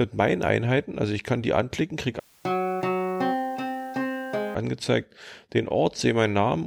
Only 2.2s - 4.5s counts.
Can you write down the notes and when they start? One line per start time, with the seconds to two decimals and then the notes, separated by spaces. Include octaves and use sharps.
2.45 F#3
2.83 F#3
3.20 C4
3.58 C4
3.96 C4
4.33 G#3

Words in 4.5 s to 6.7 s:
angezeigt den Ort, sehe meinen Namen